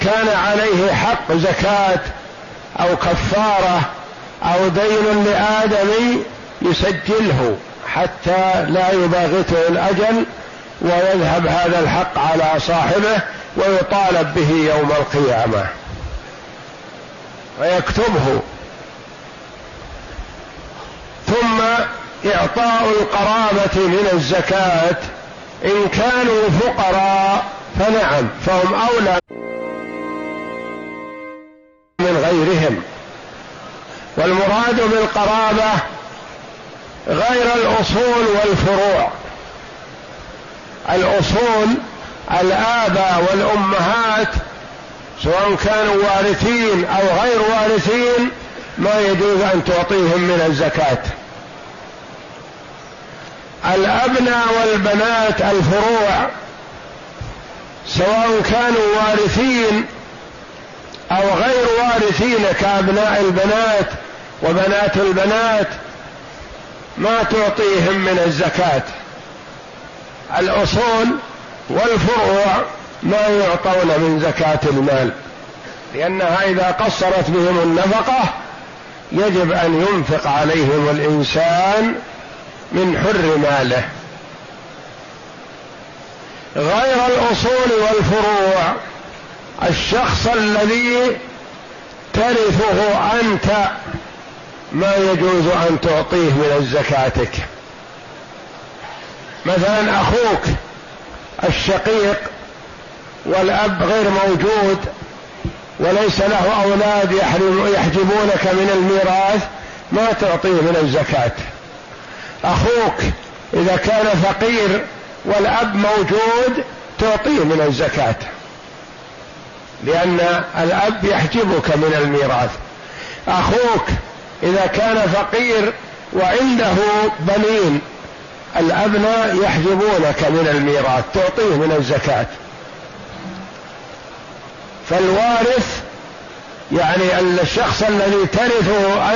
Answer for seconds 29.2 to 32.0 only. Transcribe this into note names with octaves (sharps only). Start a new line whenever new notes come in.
A#1 D#4 C5